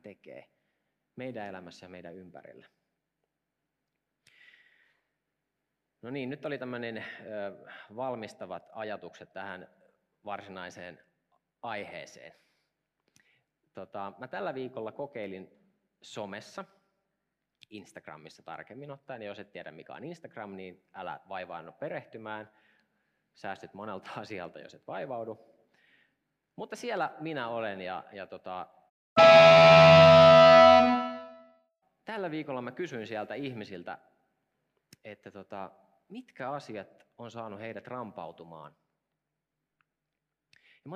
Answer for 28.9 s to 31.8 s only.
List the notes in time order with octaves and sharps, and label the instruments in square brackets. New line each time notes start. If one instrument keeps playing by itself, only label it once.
[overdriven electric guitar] B3 G#5 [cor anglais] E5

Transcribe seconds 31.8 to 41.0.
tällä viikolla mä kysyin sieltä ihmisiltä, että tota, mitkä asiat on saanut heidät rampautumaan. Ja mä